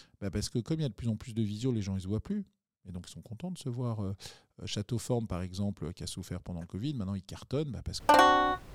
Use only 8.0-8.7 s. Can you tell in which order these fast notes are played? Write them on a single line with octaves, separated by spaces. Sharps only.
D4 C4 F#4